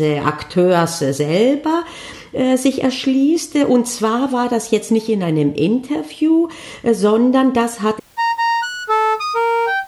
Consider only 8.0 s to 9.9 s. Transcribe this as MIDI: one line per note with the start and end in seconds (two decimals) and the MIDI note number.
8.18 8.31 82
8.38 8.60 82
8.62 8.83 90
8.89 9.13 69
9.20 9.33 87
9.35 9.65 70
9.67 9.79 79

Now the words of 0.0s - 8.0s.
äh, Akteurs selber äh, sich erschließt. Und zwar war das jetzt nicht in einem Interview, äh, sondern das hat